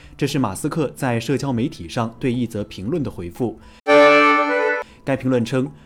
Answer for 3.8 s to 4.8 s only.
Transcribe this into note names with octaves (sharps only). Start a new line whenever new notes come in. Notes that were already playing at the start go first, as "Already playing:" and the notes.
D4 A4 D5 G5
B4
A4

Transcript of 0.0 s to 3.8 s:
这是马斯克在社交媒体上对一则评论的回复。